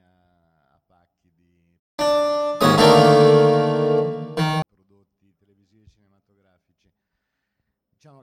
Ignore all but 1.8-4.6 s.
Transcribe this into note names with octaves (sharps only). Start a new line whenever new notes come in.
D4
D#2 G#2 C#4 D#6
D3 D#3 A3 A#3 A4 A#4
D#3